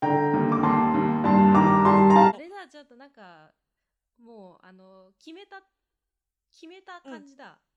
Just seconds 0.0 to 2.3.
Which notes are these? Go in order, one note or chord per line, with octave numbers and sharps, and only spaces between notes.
D3 G5 A#5
D#2
D6
D#2 A5 C6
D#2
G2 A5 C6
D#3 A#5 D6
G3 A5 C6
A#5
F5 A5